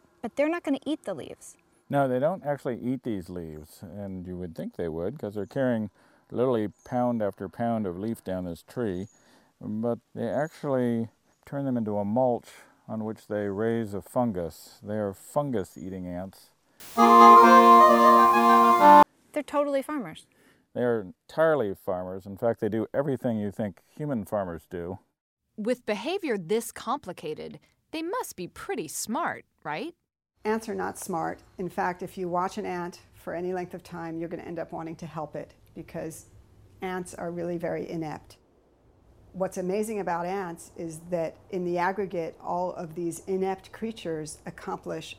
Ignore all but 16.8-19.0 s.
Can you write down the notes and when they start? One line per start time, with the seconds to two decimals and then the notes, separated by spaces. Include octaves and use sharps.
16.97 A#3 G#4
17.02 F4
17.20 G#4
17.36 A#4
17.42 A#3 F4 C5
17.80 D#5
17.88 A#3 F4 D5
17.99 D5
18.03 D#5
18.18 G5
18.33 A#3 F4 G#5
18.49 G5
18.63 F5
18.79 G3 D4 F4